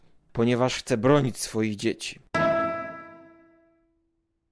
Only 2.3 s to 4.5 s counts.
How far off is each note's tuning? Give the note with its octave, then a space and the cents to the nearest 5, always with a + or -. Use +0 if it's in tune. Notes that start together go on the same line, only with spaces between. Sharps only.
E4 +10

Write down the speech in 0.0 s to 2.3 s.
ponieważ chce bronić swoich dzieci.